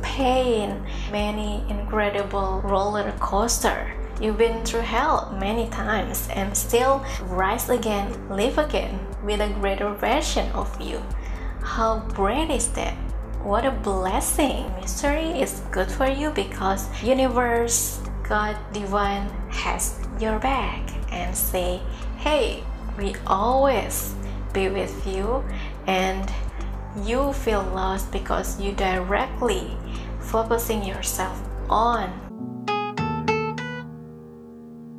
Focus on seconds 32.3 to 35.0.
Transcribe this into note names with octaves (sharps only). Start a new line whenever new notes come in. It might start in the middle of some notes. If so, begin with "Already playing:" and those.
Already playing: F#3 A3
B2
G#3 G#4
D#2 A4
D#2 A4
B4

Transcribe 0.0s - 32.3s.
pain, many incredible roller coaster. You've been through hell many times and still rise again, live again with a greater version of you. How great is that? What a blessing. Mystery is good for you because universe, God, divine has your back and say, "Hey, we always be with you and you feel lost because you directly focusing yourself on